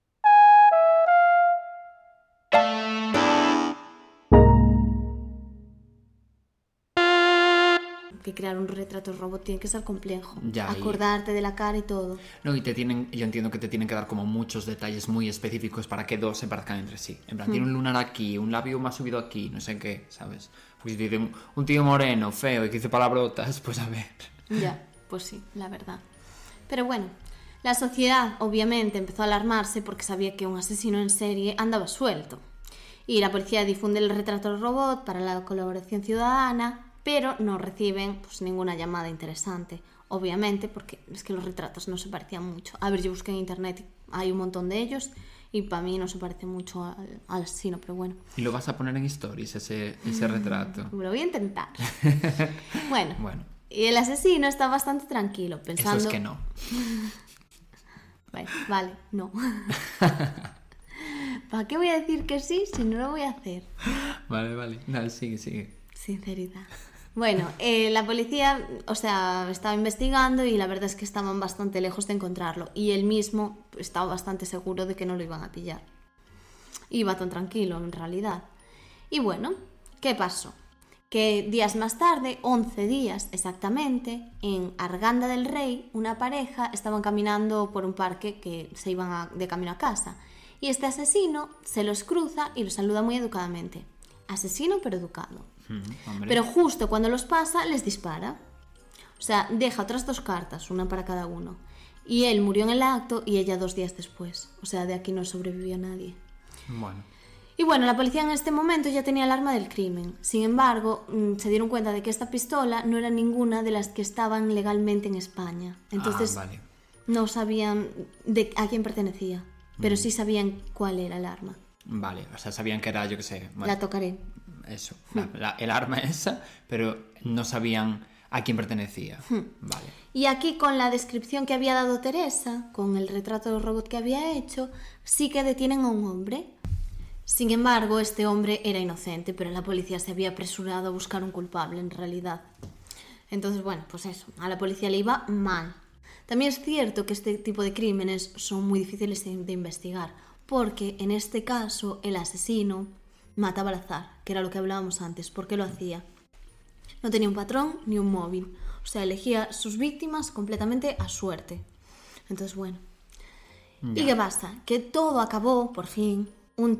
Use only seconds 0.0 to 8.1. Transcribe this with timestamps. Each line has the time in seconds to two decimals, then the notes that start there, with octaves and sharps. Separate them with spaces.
0.24 G#5
0.72 E5
1.07 F5
2.53 A3 D5 E5 F5 A5
3.14 E2 D4 E4 A4
4.32 C2 G#2 G#3 A#3 A#5
6.97 F4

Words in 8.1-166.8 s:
que crear un retrato robot tiene que ser complejo. Ya, y- Acordarte de la cara y todo. No, y te tienen, yo entiendo que te tienen que dar como muchos detalles muy específicos para que dos se parezcan entre sí. En plan, tiene un lunar aquí, un labio más subido aquí, no sé qué, ¿sabes? Pues si un, un tío moreno, feo y que dice palabrotas, pues a ver. Ya, pues sí, la verdad. Pero bueno, la sociedad obviamente empezó a alarmarse porque sabía que un asesino en serie andaba suelto. Y la policía difunde el retrato robot para la colaboración ciudadana, pero no reciben pues, ninguna llamada interesante. Obviamente, porque es que los retratos no se parecían mucho. A ver, yo busqué en internet, hay un montón de ellos y para mí no se parece mucho al, al asesino, pero bueno. Y lo vas a poner en stories, ese, ese retrato. Lo voy a intentar. bueno, Bueno. y el asesino está bastante tranquilo, pensando... Eso es que no. Vale, vale, no. ¿Para qué voy a decir que sí si no lo voy a hacer? Vale, vale. Sigue, sigue. Sinceridad. Bueno, eh, la policía, o sea, estaba investigando y la verdad es que estaban bastante lejos de encontrarlo. Y él mismo estaba bastante seguro de que no lo iban a pillar. Iba tan tranquilo, en realidad. Y bueno, ¿qué pasó? Que días más tarde, 11 días exactamente, en Arganda del Rey, una pareja estaban caminando por un parque que se iban a- de camino a casa. Y este asesino se los cruza y los saluda muy educadamente. Asesino pero educado. Mm. Pero justo cuando los pasa, les dispara. O sea, deja otras dos cartas, una para cada uno. Y él murió en el acto y ella dos días después. O sea, de aquí no sobrevivió nadie. Bueno. Y bueno, la policía en este momento ya tenía el arma del crimen. Sin embargo, mm, se dieron cuenta de que esta pistola no era ninguna de las que estaban legalmente en España. Entonces, Ah, vale. no sabían de a quién pertenecía, pero sí sabían cuál era el arma. Vale, o sea, sabían que era, yo qué sé, bueno, La tocaré. eso, la- la- el arma esa, pero no sabían a quién pertenecía. Vale. Y aquí con la descripción que había dado Teresa, con el retrato del robot que había hecho, sí que detienen a un hombre. Sin embargo, este hombre era inocente, pero la policía se había apresurado a buscar un culpable en realidad. Entonces, bueno, pues eso, a la policía le iba mal. También es cierto que este tipo de crímenes son muy difíciles de investigar, porque en este caso el asesino mataba al azar, que era lo que hablábamos antes. ¿Por qué lo hacía? No tenía un patrón ni un móvil. O sea, elegía sus víctimas completamente a suerte. Entonces, bueno. ¿Y qué pasa? Que todo acabó, por fin, un